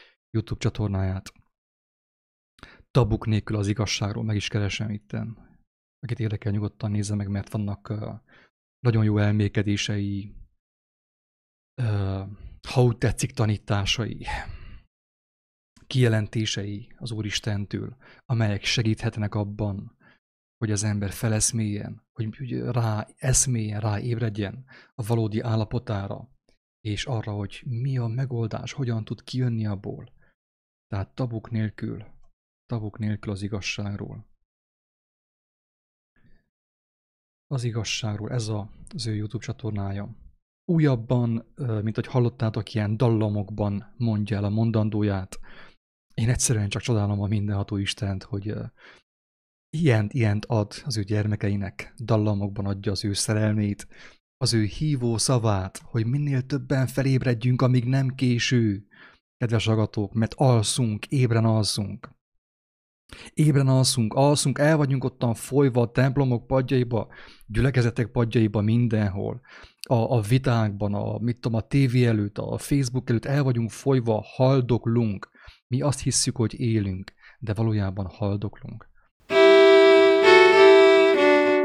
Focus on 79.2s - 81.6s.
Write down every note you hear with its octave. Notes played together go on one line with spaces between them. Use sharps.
E4 G4
F#4 A4
E4 G4
D4 F#4